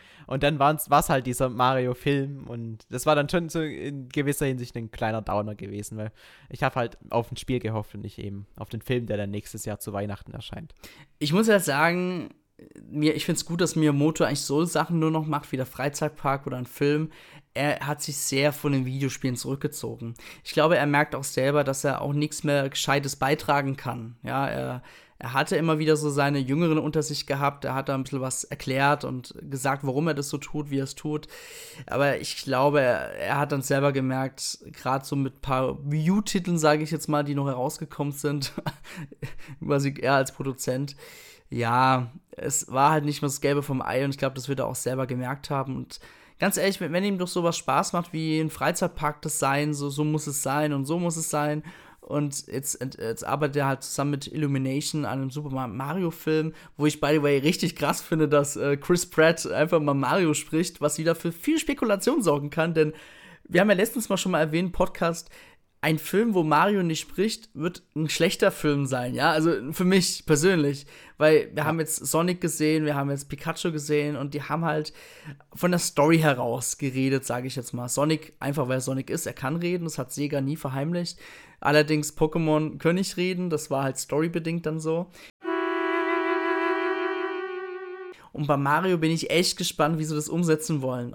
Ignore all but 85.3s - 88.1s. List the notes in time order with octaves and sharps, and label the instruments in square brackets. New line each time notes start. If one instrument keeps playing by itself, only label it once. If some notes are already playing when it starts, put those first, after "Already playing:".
[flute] E4 [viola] F#4 G4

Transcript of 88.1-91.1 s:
Und bei Mario bin ich echt gespannt, wie sie das umsetzen wollen.